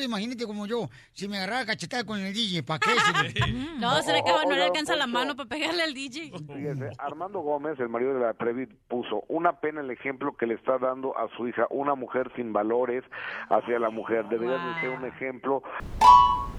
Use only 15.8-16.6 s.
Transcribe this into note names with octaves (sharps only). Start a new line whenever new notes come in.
A5 B5 C#6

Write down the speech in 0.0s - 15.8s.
Imagínate como yo, si me agarrara cachetada con el DJ, ¿para qué? Si- No, se le acaba, no le alcanza la mano para pegarle al DJ. Fíjese, Armando Gómez, el marido de la Trevi, puso una pena el ejemplo que le está dando a su hija, una mujer sin valores hacia la mujer. Debería de ser un ejemplo